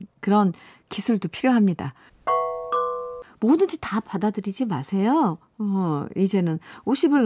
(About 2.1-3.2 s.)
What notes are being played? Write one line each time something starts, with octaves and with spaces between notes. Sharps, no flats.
B4 E5 F#5 A#5 C#6
B4 C6 D6 F#6